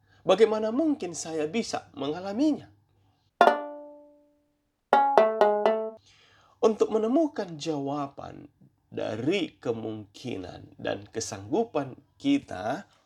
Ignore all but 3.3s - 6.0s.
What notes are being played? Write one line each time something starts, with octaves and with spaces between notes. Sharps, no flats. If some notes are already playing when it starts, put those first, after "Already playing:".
F4
D4
C#4
A3
G#3
A3